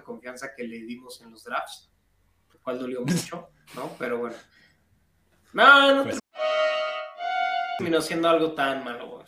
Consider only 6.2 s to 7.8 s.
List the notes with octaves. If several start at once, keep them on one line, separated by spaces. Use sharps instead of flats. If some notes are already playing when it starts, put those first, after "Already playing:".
D#5 E5 F#5 C#6 E6 F6
F5 F#5